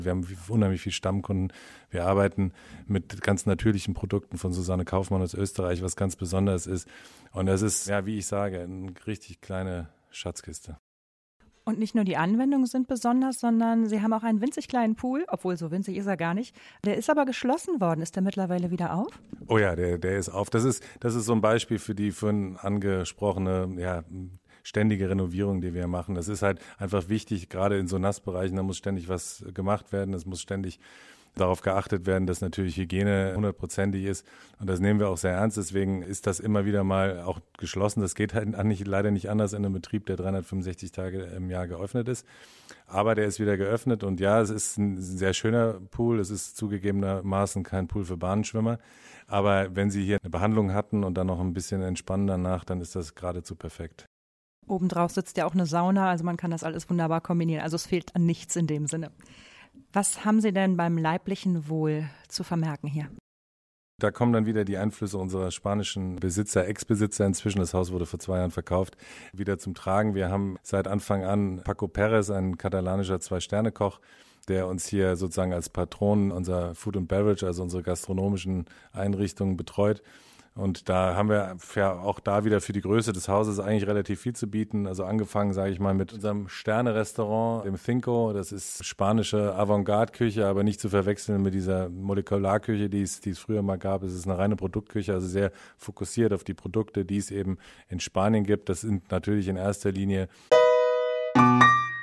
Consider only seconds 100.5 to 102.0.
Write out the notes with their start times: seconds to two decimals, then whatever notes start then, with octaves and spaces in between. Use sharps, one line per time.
100.52 B4 D#5
101.35 B2 D6
101.61 D6 A#6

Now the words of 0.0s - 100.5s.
Wir haben unheimlich viel Stammkunden. Wir arbeiten mit ganz natürlichen natürlichen Produkten von Susanne Kaufmann aus Österreich, was ganz Besonderes ist. Und das ist, ja, wie ich sage, eine richtig kleine Schatzkiste. Und nicht nur die Anwendungen sind besonders, sondern Sie haben auch einen winzig kleinen Pool, obwohl so winzig ist er gar nicht. Der ist aber geschlossen worden. Ist der mittlerweile wieder auf? Oh ja, der, der ist auf. Das ist, das ist so ein Beispiel für die vorhin angesprochene, ja, ständige Renovierung, die wir machen. Das ist halt einfach wichtig, gerade in so Nassbereichen, da muss ständig was gemacht werden. Es muss ständig darauf geachtet werden, dass natürlich Hygiene hundertprozentig ist. Und das nehmen wir auch sehr ernst. Deswegen ist das immer wieder mal auch geschlossen. Das geht halt nicht, leider nicht anders in einem Betrieb, der 365 Tage im Jahr geöffnet ist. Aber der ist wieder geöffnet. Und ja, es ist ein sehr schöner Pool. Es ist zugegebenermaßen kein Pool für Bahnschwimmer. Aber wenn Sie hier eine Behandlung hatten und dann noch ein bisschen entspannen danach, dann ist das geradezu perfekt. Obendrauf sitzt ja auch eine Sauna, also man kann das alles wunderbar kombinieren. Also es fehlt an nichts in dem Sinne. Was haben Sie denn beim leiblichen Wohl zu vermerken hier? Da kommen dann wieder die Einflüsse unserer spanischen Besitzer, Ex-Besitzer. Inzwischen, das Haus wurde vor zwei Jahren verkauft, wieder zum Tragen. Wir haben seit Anfang an Paco Perez, ein katalanischer Zwei-Sterne-Koch, der uns hier sozusagen als Patron unser Food and Beverage, also unsere gastronomischen Einrichtungen betreut. Und da haben wir ja auch da wieder für die Größe des Hauses eigentlich relativ viel zu bieten. Also angefangen, sage ich mal, mit unserem Sterne-Restaurant, dem Cinco. Das ist spanische Avantgarde-Küche, aber nicht zu verwechseln mit dieser Molekularküche, die es, die es früher mal gab. Es ist eine reine Produktküche, also sehr fokussiert auf die Produkte, die es eben in Spanien gibt. Das sind natürlich in erster Linie